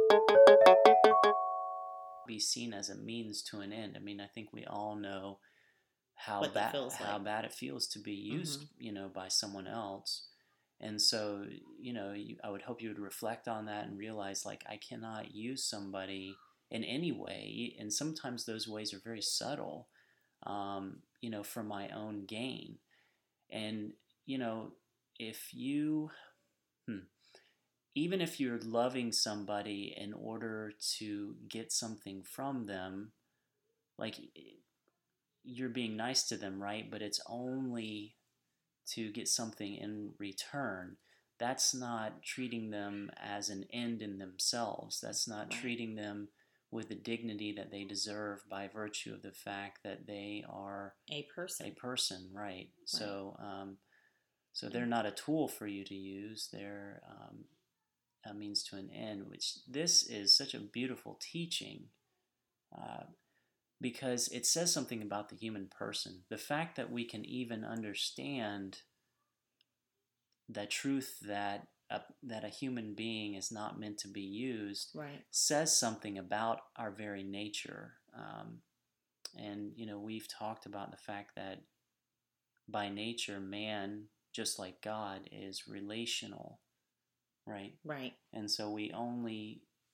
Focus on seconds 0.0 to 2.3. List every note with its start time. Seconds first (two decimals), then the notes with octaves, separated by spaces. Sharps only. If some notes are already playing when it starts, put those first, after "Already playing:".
Already playing: A4 E5
0.10 G#3 A5
0.29 G#3
0.35 C#5
0.47 G#3
0.61 E5
0.66 F#3
0.85 A3 F#5
1.04 A3
1.11 C#6
1.24 G#3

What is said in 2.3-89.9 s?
be seen as a means to an end. I mean, I think we all know how bad how like. Mm-hmm. bad it feels to be used, you know, by someone else. And so, you know, you, I would hope you would reflect on that and realize, like, I cannot use somebody in any way, and sometimes those ways are very subtle, um, you know, for my own gain. And you know, if you, hmm, even if you're loving somebody in order to get something from them, like you're being nice to them, right? But it's only to get something in return. That's not treating them as an end in themselves. That's not Right. treating them with the dignity that they deserve by virtue of the fact that they are a person. a person, right? So, um, so they're not a tool for you to use. They're um, a means to an end. Which this is such a beautiful teaching, uh, because it says something about the human person. The fact that we can even understand the truth that a, that a human being is not meant to be used right. says something about our very nature. Um, and, you know, we've talked about the fact that by nature, man, just like God, is relational, right? Right. And so we only